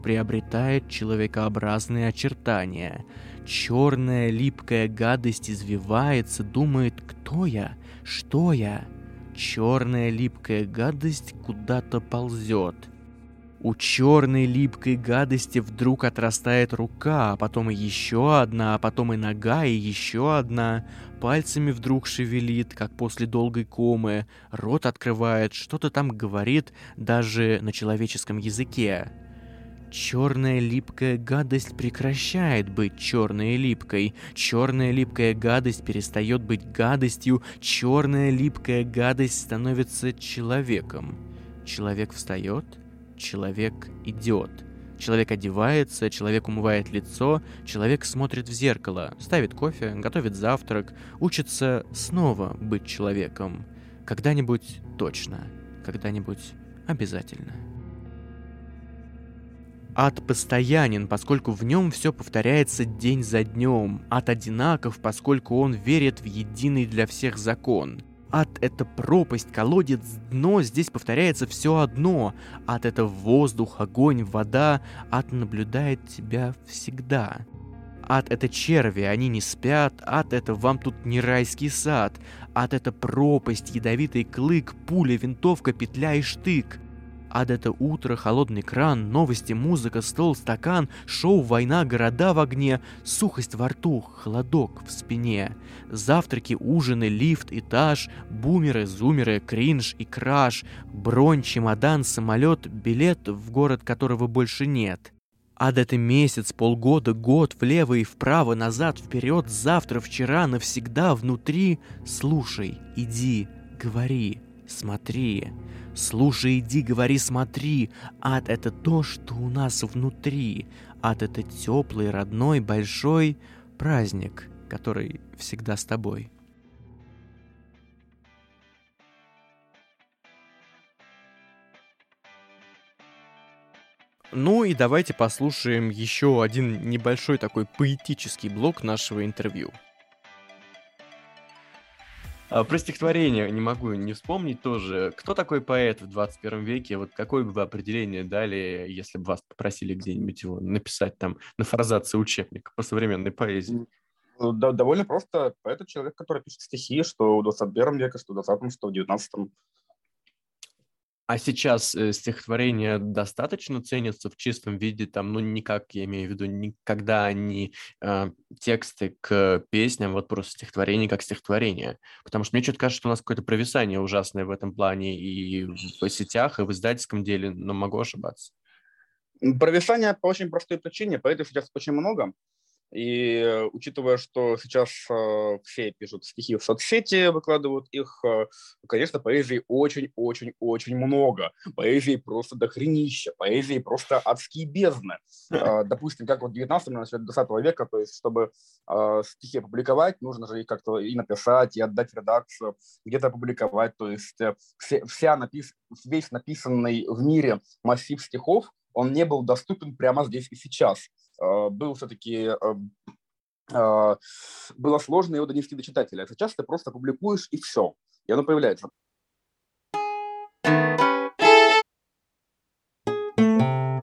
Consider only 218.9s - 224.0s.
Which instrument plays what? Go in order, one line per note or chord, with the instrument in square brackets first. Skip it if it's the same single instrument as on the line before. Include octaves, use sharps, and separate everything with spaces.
[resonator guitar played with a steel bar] G#4
D#3 A3 B3
C#4 G4 B4
[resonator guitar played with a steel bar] E4 G#4 [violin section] A4
[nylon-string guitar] G#4
A3
C3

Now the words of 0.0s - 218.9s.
приобретает человекообразные очертания. Черная липкая гадость извивается, думает, кто я, что я. Черная липкая гадость куда-то ползет. У черной липкой гадости вдруг отрастает рука, а потом и еще одна, а потом и нога, и еще одна. Пальцами вдруг шевелит, как после долгой комы. Рот открывает, что-то там говорит, даже на человеческом языке. Черная липкая гадость прекращает быть черной липкой. Черная липкая гадость перестает быть гадостью. Черная липкая гадость становится человеком. Человек встает, человек идет. Человек одевается, человек умывает лицо, человек смотрит в зеркало, ставит кофе, готовит завтрак, учится снова быть человеком. Когда-нибудь точно, когда-нибудь обязательно. Ад постоянен, поскольку в нем все повторяется день за днем. Ад одинаков, поскольку он верит в единый для всех закон. Ад— это пропасть, колодец, дно, здесь повторяется все одно. Ад— это воздух, огонь, вода. Ад наблюдает тебя всегда. Ад— это черви, они не спят. Ад— это вам тут не райский сад. Ад— это пропасть, ядовитый клык, пуля, винтовка, петля и штык. Ад— это утро, холодный кран, новости, музыка, стол, стакан, шоу, война, города в огне, сухость во рту, холодок в спине, завтраки, ужины, лифт, этаж, бумеры, зумеры, кринж и краш, бронь, чемодан, самолет, билет в город, которого больше нет. Ад— это месяц, полгода, год, влево и вправо, назад, вперед, завтра, вчера, навсегда, внутри. Слушай, иди, говори, смотри. Слушай, иди, говори, смотри. Ад— это то, что у нас внутри. Ад— это теплый, родной, большой праздник, который всегда с тобой. Ну и давайте послушаем еще один небольшой такой поэтический блок нашего интервью. А, про стихотворение не могу не вспомнить тоже. Кто такой поэт в 21 веке? Вот какое бы вы определение дали, если бы вас попросили где-нибудь его написать там на фразации учебника по современной поэзии? Ну, да, довольно просто. Поэт— человек, который пишет стихи, что в 21 веке, что в 20 что в 19 а сейчас э, стихотворения достаточно ценятся в чистом виде, там, ну, никак, я имею в виду, никогда они э, тексты к песням, вот просто стихотворение как стихотворение. Потому что мне что-то кажется, что у нас какое-то провисание ужасное в этом плане и в сетях, и в издательском деле, но могу ошибаться. Провисание по очень простой причине, поэтов сейчас очень много. И э, учитывая, что сейчас э, все пишут стихи в соцсети, выкладывают их, э, конечно, поэзии очень-очень-очень много. Поэзии просто дохренища, поэзии просто адские бездны. Э, допустим, как вот в 19 начале 20 века, то есть, чтобы э, стихи опубликовать, нужно же их как-то и написать, и отдать в редакцию, где-то опубликовать. То есть вся напис... весь написанный в мире массив стихов, он не был доступен прямо здесь и сейчас. Э, был все-таки э, э, было сложно его донести до читателя. Сейчас ты просто публикуешь и все, и оно появляется.